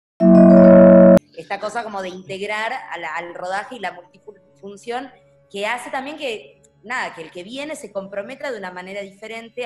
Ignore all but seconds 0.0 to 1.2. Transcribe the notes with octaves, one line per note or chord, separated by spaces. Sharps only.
F#3 A#3 E4 E5
D#5
C#5
D#5
C#5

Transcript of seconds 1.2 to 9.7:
esta cosa como de integrar al rodaje y la multifunción que hace también que, nada, que el que viene se comprometa de una manera diferente